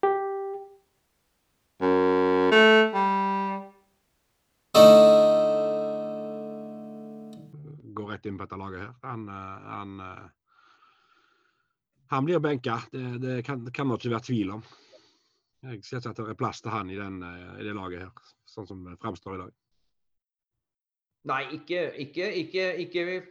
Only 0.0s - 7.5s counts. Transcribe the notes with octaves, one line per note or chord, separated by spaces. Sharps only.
G4
F#2
A3
G3
D3 A3 D#4 E4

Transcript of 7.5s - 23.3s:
gå rett inn på dette laget her. Han, han han blir benka, det, det kan, kan det ikke være tvil om. Jeg ser ikke at det er plass til han i, den, eh, i det laget her, sånn som det fremstår i dag. Nei, ikke, ikke, ikke,